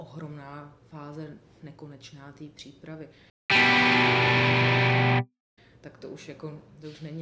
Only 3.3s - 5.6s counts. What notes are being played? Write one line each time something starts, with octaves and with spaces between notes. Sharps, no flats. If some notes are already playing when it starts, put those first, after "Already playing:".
B2 G3